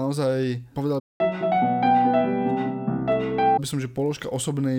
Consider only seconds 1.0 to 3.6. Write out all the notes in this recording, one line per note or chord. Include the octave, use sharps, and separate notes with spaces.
F#3 E5
F#3 E5
F#5
B2
B3 G5
B3
E5
G3
C3
C3
C2
A3 E5
A3
G5